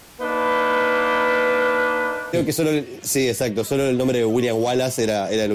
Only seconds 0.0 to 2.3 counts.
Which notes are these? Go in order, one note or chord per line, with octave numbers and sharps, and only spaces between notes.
A#3 D4 D#4 B4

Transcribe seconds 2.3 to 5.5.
Creo que solo, el- sí, exacto, solo el nombre de William Wallace era, era lo